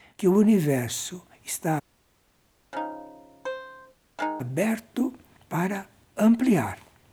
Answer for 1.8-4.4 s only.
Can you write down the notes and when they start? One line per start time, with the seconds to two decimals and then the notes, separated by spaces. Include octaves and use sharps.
2.73 C#3 F3 D#4
3.45 C5
4.19 D#3 G#3 D#4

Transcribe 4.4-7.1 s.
aberto para ampliar